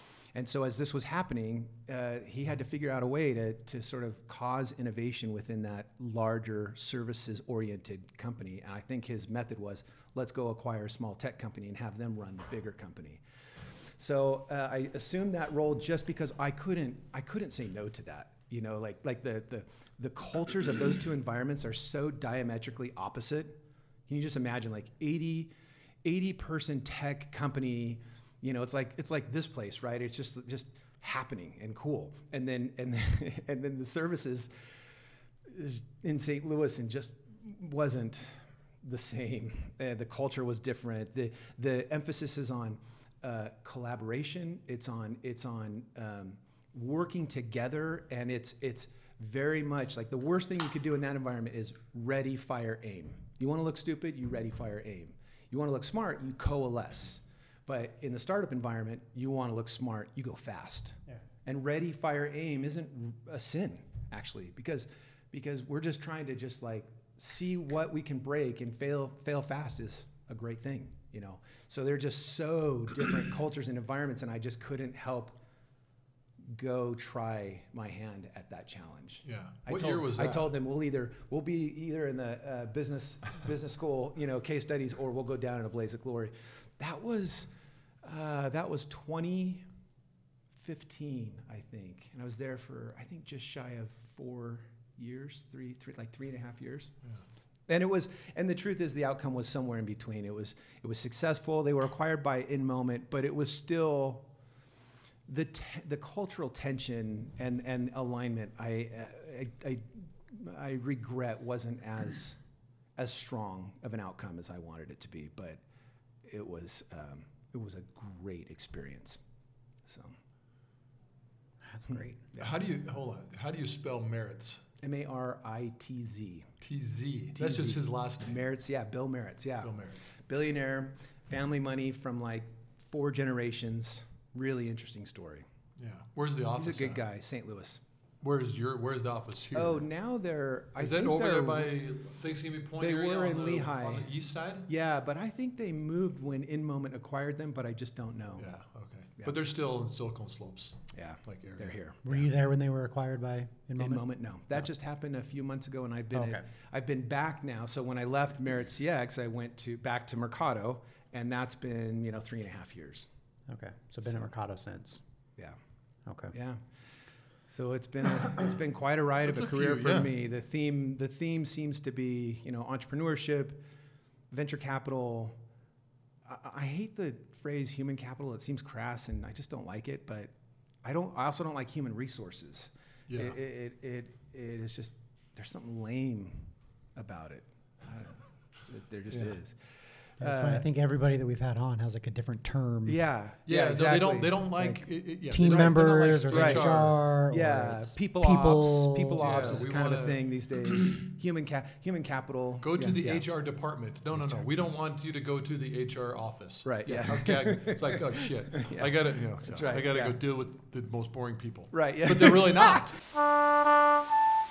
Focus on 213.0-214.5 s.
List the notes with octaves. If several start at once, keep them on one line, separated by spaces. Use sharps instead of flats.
D4
D4
A5